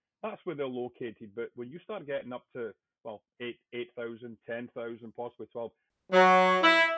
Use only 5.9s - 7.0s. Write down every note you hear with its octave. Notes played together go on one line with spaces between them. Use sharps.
F#3
E4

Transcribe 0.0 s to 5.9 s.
That's where they're located. But when you start getting up to well eight eight thousand, ten thousand, possibly twelve,